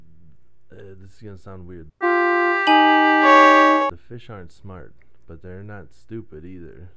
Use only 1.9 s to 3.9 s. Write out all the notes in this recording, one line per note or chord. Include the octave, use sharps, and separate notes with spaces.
F4 G4
D#4 G#5 F#7
C#5